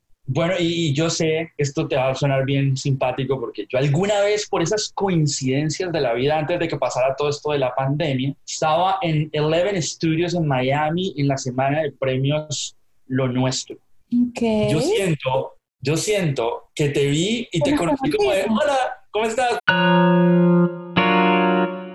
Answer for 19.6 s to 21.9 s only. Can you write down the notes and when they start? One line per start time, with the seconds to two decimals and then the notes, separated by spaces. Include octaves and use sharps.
19.69 F3 C#5 A#5 F#6
20.97 F#3 D4 F4 A#4 C#5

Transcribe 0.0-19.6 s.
Bueno, y yo sé, esto te va a sonar bien simpático porque yo alguna vez por esas coincidencias de la vida antes de que pasara todo esto de la pandemia, estaba en Eleven Studios en Miami en la semana de premios Lo Nuestro. Okay. Yo siento yo siento que te vi y te conocí como de, hola, ¿cómo estás?